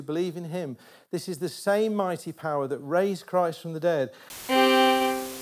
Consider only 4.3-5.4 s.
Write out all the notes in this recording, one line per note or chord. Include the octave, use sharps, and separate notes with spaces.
C4 G4